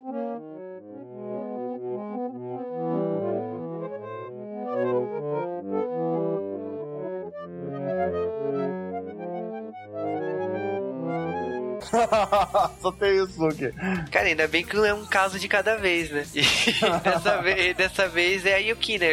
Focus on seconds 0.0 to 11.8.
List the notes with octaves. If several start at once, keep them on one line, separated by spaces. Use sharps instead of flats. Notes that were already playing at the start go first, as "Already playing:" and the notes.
C4
A#3 C#4
D#3
F#3
G#2
B2 C#4
G#3
B3 C#4
B2
B2 C4
B3
G#3
C4
B3 C4
C4
B2 B3
B3 C4
E3
G3 C#4
A2 D4
F4
B3 E4
E3 F4
G#3 F#4
C5
A2 C#5
C5
B2
G#3
B3
D5
B2 C#5
C5
G#3 B4
D3 A#4
F3 A#4
G2
B3 A4
E3
G3 G#4
G2 G4
A3 F4
E4
D3
E4
F#3 E4
E4
F2 F#4
G#4
F2 D5
C#3
F#3 D#5
E5
F2
F5
A3 D#5
C#3
F#3 E5
F#2
G#2 F5
F#5
F3
G5
A3 F#5
G#2 G5
G#2 F#5
D#3 E5
F5
F#3 F#5
G#5
A5
G#2
G#5
G3 G5
C3
E3
F5
F2 F#5
G5
B2 G#5
G#3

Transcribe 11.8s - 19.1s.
Só tem aqui. Cara, ainda bem que não é um caso de cada vez, né? E dessa, vez, dessa vez é a Yuki, né?